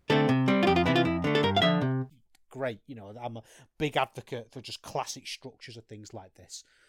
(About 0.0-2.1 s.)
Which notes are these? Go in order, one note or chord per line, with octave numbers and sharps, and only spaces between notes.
D3 A3 C4 A4
C3
G3 C4
F4
F2 G4
F4
C3 E3 E4
F4
F2 E4
D3 A3
A4
G2 A#4
F5
D3 F3 E5
C3